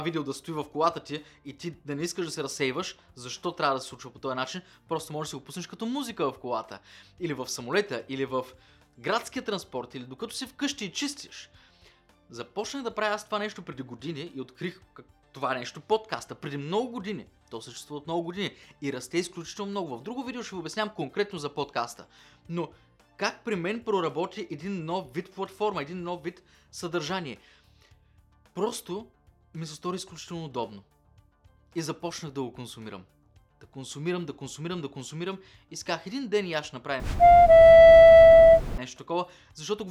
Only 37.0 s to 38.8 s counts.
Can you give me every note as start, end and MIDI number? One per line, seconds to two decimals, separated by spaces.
37.21 37.45 77
37.48 38.54 76